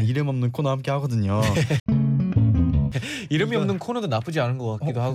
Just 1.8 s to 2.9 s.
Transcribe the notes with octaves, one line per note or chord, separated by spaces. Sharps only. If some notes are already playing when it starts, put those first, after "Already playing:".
C#3 A3
F#3
A2 C#4
E2 B3 C4
C#2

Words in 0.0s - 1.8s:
이름 없는 코너 함께 하거든요.